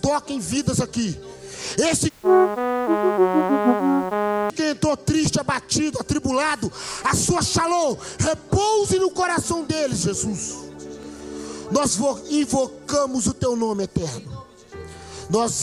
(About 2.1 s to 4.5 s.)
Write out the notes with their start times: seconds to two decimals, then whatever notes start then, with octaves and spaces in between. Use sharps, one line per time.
2.24 G#3 F#4
2.56 B3
2.87 G#3 E4
3.03 F#4
3.18 F#3 F#4
3.34 D#4
3.49 G#3 C#4
3.65 B3
3.80 F#3 C#4
4.11 G#3